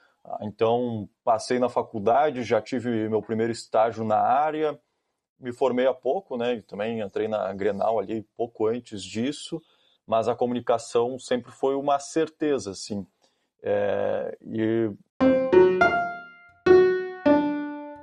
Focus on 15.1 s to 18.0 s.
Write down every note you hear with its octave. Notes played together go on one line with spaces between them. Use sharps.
C4
F#3
F5
F#4
D4